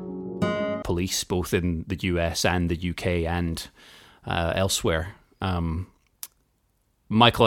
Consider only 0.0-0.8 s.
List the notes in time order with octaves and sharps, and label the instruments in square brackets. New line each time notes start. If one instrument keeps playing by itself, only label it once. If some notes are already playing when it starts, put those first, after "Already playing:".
Already playing: [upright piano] C2 F#3 G#4
C#4
A#2
[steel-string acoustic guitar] G#3 [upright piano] C#4
[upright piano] C#4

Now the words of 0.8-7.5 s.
police, both in the U.S. and the U.K. and uh, elsewhere. Um, Michael